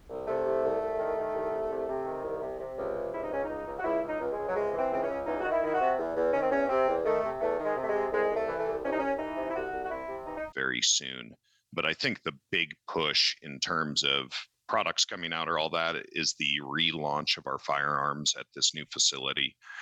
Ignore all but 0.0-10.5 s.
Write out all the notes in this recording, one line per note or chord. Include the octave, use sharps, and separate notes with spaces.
C2
C3 A3
C2
C2
C2
D#3
D#3
C2
C2
C3
C3
D#3
C2
C3
C3
C#2
C3
C#2 E4
D#4
C#2 C#4
C#2 D#4
C#2
F#4
C#2 E4
C#2
D#4
C#2
G#3
C#2
F#3
C3 G#3
E3
C4
C#2 C4
C#4
C#2
E2 D#4
D#3 F#4
E4
D#3 E4
F#4
C3
E2
E2
D#3 C#4
C4
E2 C#4
C3 C4
E2
D#3 A3
C3
E2 A3
D#3
G#3
C3
A3
G#3
C3
C2 G#3
C2
A3
E3
A3
C2
C2 C#4
D#4
C2 C#4
E3 D#4
C3
E4
C2 F#4
C2
F#4
C3 E4
C3
E3 D#4
D#4